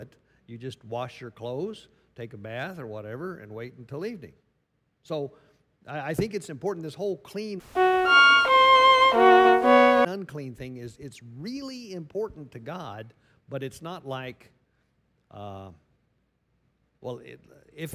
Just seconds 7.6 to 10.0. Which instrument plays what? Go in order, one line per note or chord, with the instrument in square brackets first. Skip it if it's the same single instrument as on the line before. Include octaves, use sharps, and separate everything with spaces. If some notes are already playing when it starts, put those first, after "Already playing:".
[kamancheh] F#4
C#6 F6
C5 C6
A#3 F#4
B3 C#5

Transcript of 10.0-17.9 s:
unclean thing is it's really important to God, but it's not like, uh, well, it, if